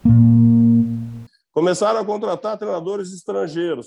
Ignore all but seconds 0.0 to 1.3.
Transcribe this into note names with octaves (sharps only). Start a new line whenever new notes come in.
A#2 A#3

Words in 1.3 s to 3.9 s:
Começaram a contratar treinadores estrangeiros.